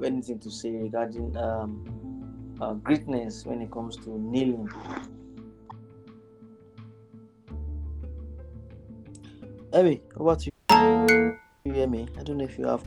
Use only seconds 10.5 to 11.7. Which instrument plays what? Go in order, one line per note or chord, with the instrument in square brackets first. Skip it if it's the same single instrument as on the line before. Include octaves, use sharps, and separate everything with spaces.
[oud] E2 A#3 A4 [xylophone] A5 A#5
[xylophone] F#6 C7 C#7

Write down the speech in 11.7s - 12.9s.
you, Emmy. I don't know if you have